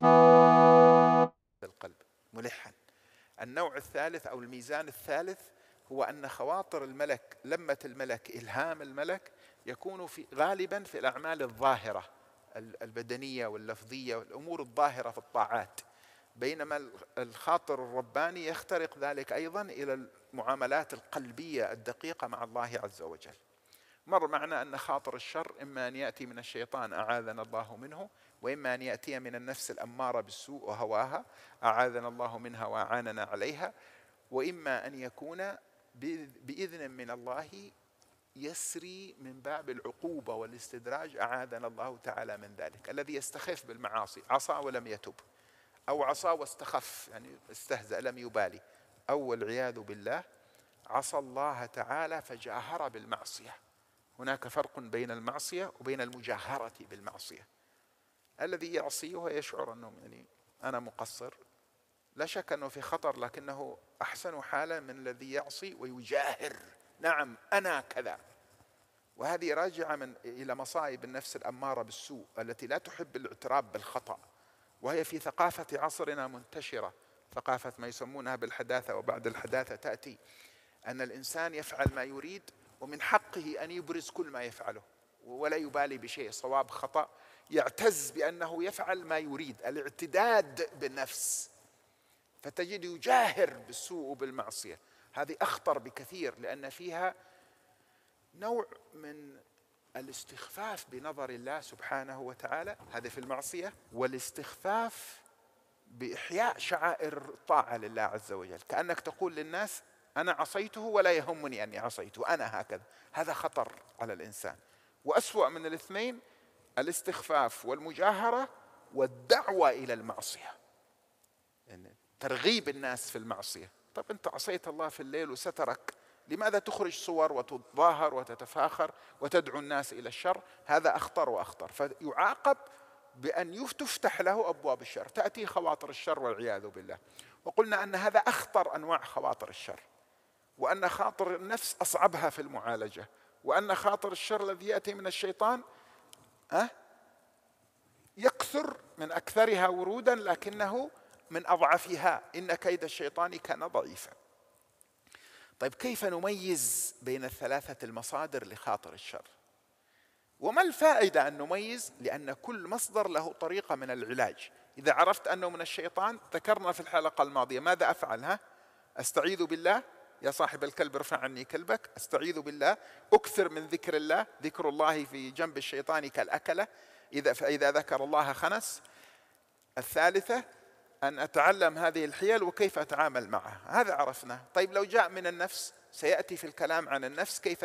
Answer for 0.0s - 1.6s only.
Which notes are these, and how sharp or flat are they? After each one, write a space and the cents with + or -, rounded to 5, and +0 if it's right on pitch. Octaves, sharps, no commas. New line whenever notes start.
E3 +5 B3 +0